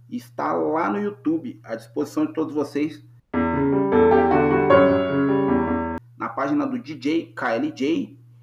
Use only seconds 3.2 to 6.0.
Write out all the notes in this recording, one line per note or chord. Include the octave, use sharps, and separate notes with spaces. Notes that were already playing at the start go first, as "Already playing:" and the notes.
E2
C#3
G3
E2 A4
E2 G4
D3 F#4
G3 F#4
F#2 C#5
F#2
C#3
G3
E2
E2